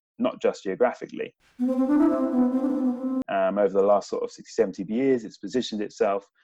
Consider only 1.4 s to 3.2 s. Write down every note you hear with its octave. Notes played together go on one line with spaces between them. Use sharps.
B3
C4
C4
D4
E4
C4
B3
C4
D4
B3
C4
B3
C4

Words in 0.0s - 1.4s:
not just geographically.